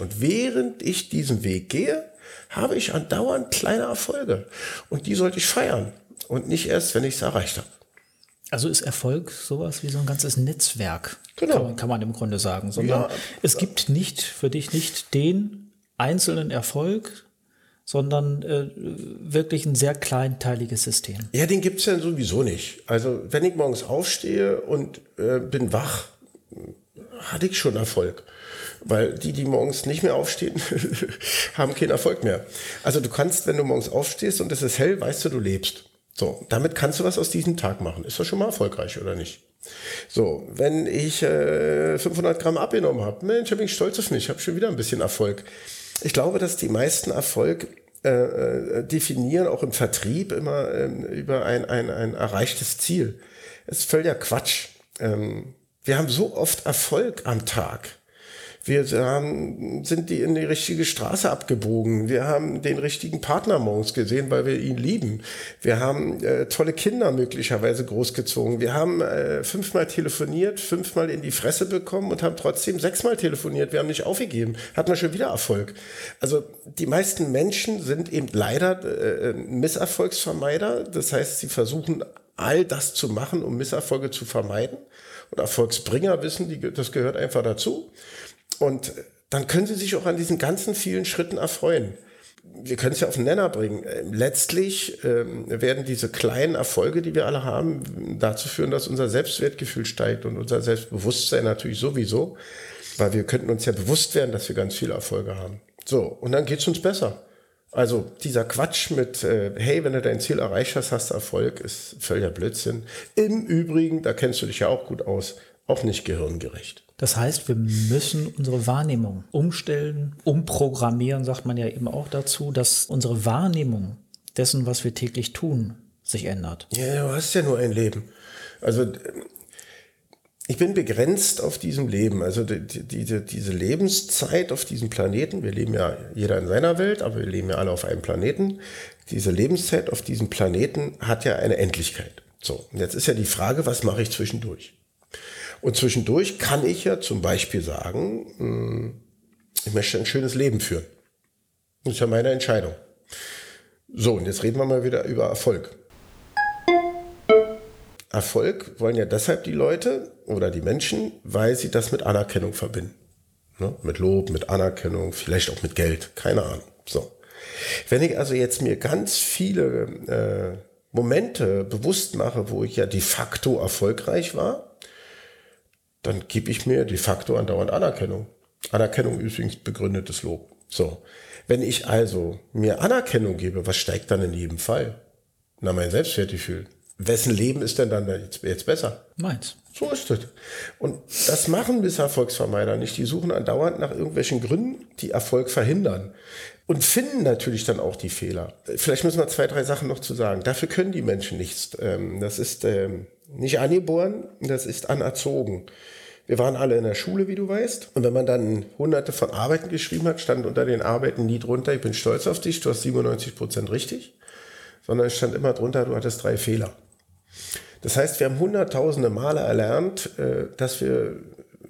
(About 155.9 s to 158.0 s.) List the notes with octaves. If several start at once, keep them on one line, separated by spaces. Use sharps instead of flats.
G#5
F4
A3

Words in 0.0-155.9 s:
Und während ich diesen Weg gehe, habe ich andauernd kleine Erfolge. Und die sollte ich feiern. Und nicht erst, wenn ich es erreicht habe. Also ist Erfolg sowas wie so ein ganzes Netzwerk, genau. kann, man, kann man im Grunde sagen. Sondern ja, es gibt nicht für dich nicht den einzelnen Erfolg, sondern äh, wirklich ein sehr kleinteiliges System. Ja, den gibt's ja sowieso nicht. Also wenn ich morgens aufstehe und äh, bin wach, hatte ich schon Erfolg. Weil die, die morgens nicht mehr aufstehen, haben keinen Erfolg mehr. Also du kannst, wenn du morgens aufstehst und es ist hell, weißt du, du lebst. So, damit kannst du was aus diesem Tag machen. Ist das schon mal erfolgreich oder nicht? So, wenn ich äh, 500 Gramm abgenommen habe, Mensch, bin ich stolz auf mich, ich habe schon wieder ein bisschen Erfolg. Ich glaube, dass die meisten Erfolg äh, äh, definieren, auch im Vertrieb, immer äh, über ein, ein, ein erreichtes Ziel. Es ist völliger Quatsch. Ähm, wir haben so oft Erfolg am Tag. Wir haben, sind die in die richtige Straße abgebogen. Wir haben den richtigen Partner morgens gesehen, weil wir ihn lieben. Wir haben äh, tolle Kinder möglicherweise großgezogen. Wir haben äh, fünfmal telefoniert, fünfmal in die Fresse bekommen und haben trotzdem sechsmal telefoniert. Wir haben nicht aufgegeben. Hatten wir schon wieder Erfolg. Also die meisten Menschen sind eben leider äh, Misserfolgsvermeider. Das heißt, sie versuchen all das zu machen, um Misserfolge zu vermeiden. Und Erfolgsbringer wissen, die, das gehört einfach dazu. Und dann können sie sich auch an diesen ganzen vielen Schritten erfreuen. Wir können es ja auf den Nenner bringen. Ähm, letztlich ähm, werden diese kleinen Erfolge, die wir alle haben, dazu führen, dass unser Selbstwertgefühl steigt und unser Selbstbewusstsein natürlich sowieso, weil wir könnten uns ja bewusst werden, dass wir ganz viele Erfolge haben. So, und dann geht's uns besser. Also dieser Quatsch mit, äh, hey, wenn du dein Ziel erreicht hast, hast du Erfolg, ist völliger Blödsinn. Im Übrigen, da kennst du dich ja auch gut aus, auch nicht gehirngerecht. Das heißt, wir müssen unsere Wahrnehmung umstellen, umprogrammieren, sagt man ja eben auch dazu, dass unsere Wahrnehmung dessen, was wir täglich tun, sich ändert. Ja, du hast ja nur ein Leben. Also ich bin begrenzt auf diesem Leben. Also die, die, diese Lebenszeit auf diesem Planeten, wir leben ja jeder in seiner Welt, aber wir leben ja alle auf einem Planeten. Diese Lebenszeit auf diesem Planeten hat ja eine Endlichkeit. So, und jetzt ist ja die Frage, was mache ich zwischendurch? Und zwischendurch kann ich ja zum Beispiel sagen, hm, ich möchte ein schönes Leben führen. Das ist ja meine Entscheidung. So, und jetzt reden wir mal wieder über Erfolg.